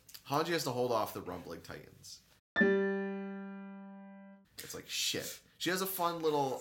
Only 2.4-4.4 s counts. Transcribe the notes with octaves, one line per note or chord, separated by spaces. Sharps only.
G3 A6